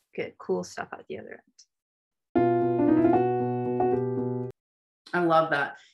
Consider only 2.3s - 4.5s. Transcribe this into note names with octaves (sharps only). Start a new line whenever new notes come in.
B2 F4
B2
D4
B2 D#4
E4
F4
B2 F#4
B2
B2
F#4
B2 G4
B2